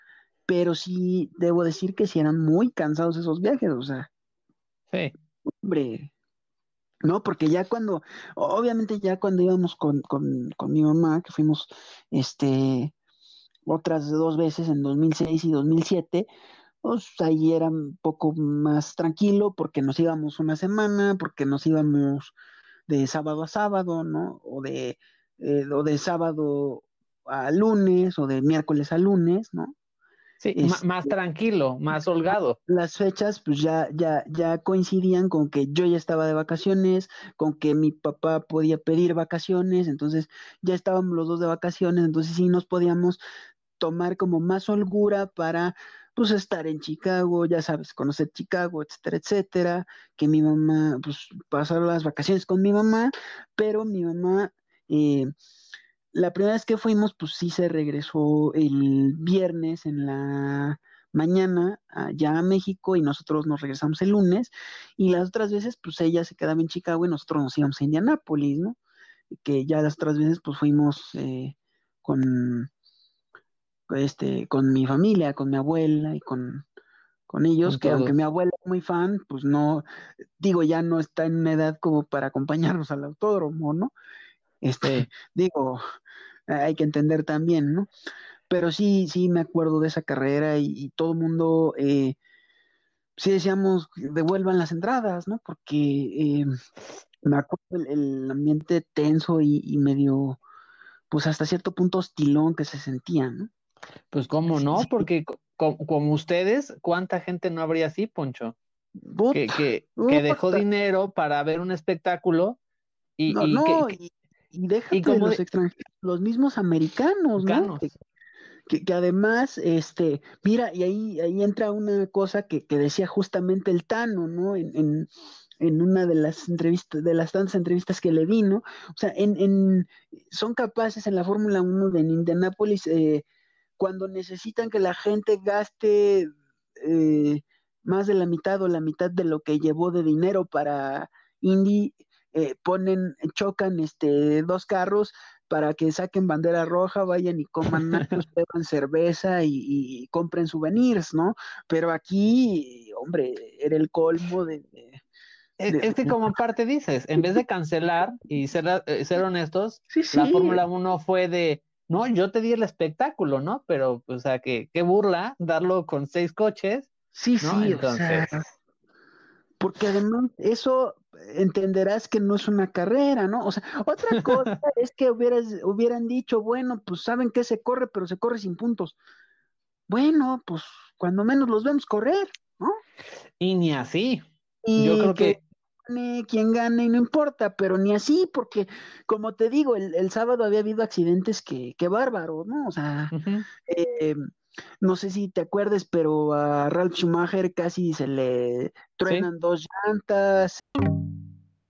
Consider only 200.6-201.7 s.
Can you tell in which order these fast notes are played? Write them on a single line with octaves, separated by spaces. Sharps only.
C#4 G2 G3 D#3